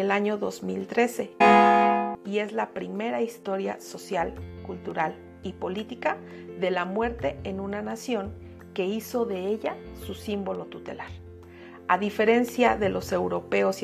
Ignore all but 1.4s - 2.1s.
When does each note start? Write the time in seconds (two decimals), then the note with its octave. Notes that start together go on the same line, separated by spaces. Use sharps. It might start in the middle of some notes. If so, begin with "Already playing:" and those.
Already playing: G#3 B3 F4 G#4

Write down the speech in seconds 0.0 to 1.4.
el año 2013